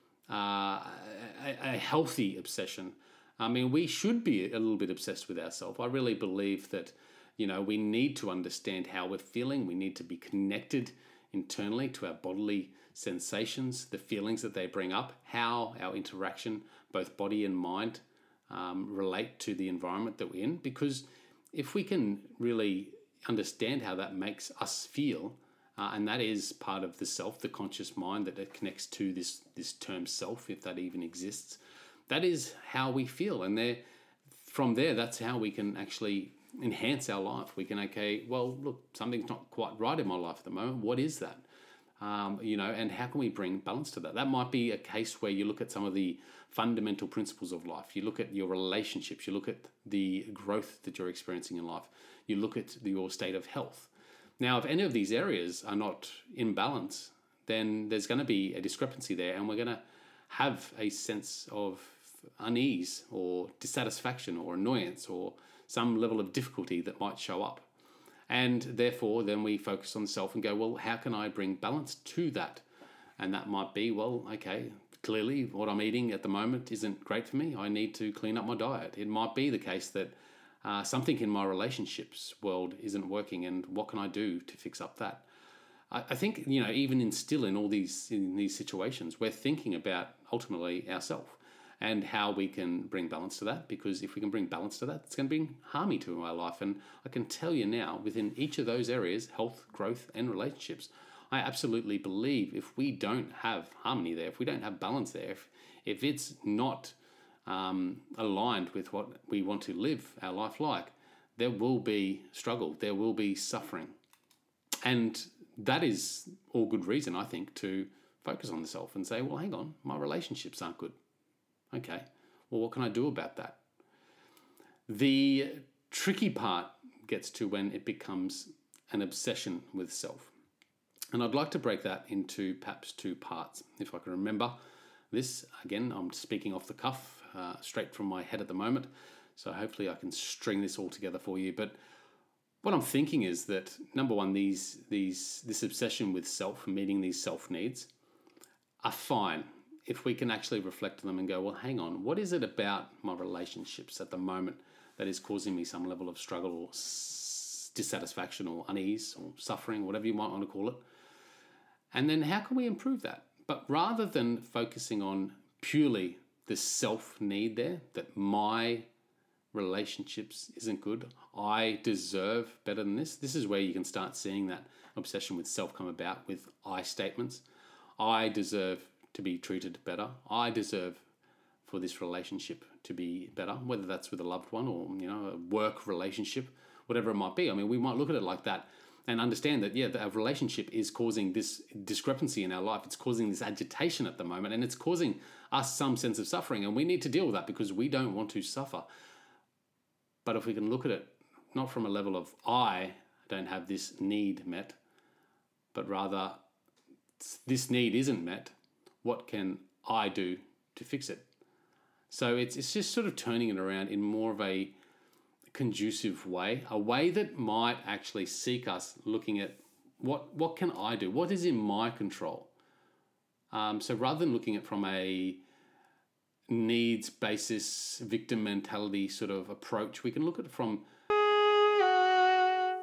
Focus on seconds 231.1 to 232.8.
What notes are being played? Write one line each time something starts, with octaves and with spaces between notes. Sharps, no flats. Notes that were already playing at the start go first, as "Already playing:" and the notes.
Already playing: G#4
F#4